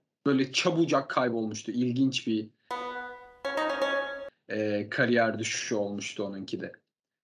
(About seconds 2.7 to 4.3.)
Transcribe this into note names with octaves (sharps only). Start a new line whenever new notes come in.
B3
C#4
D#4
C#4
C#4